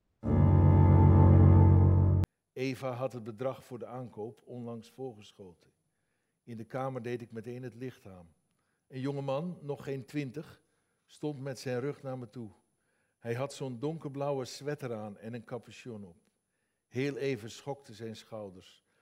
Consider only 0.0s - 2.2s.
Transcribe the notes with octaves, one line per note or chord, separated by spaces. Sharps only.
F#1 D2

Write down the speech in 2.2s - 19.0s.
Eva had het bedrag voor de aankoop onlangs voorgeschoten. In de kamer deed ik meteen het licht aan. Een jonge man, nog geen twintig, stond met zijn rug naar me toe. Hij had zo'n donkerblauwe sweater aan en een capuchon op. Heel even schokte zijn schouders.